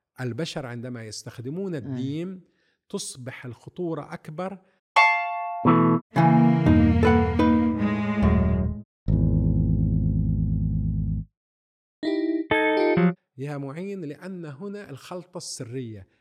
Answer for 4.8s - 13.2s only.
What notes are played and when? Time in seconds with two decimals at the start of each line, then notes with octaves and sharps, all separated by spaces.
4.96 F5 A5 C#6
5.65 B2 E3 A3
6.16 C#3 E3 A#3
6.66 E2 G2 B2 D#4
7.03 A4 B4 F#5
7.39 D#4 B4
7.75 A2 G#3
8.23 D#1 F#2
9.08 G#1 E2
12.03 D#4 E4 G4
12.51 D#4 A4 G#6 A#6
12.77 F4 G4
12.97 F3 F#3